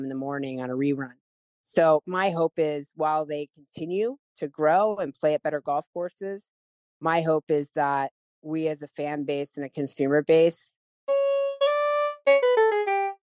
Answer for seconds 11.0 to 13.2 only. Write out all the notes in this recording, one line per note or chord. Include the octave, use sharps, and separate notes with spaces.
C#5
C#5
D5
C#5
B4
A4
G#4
G4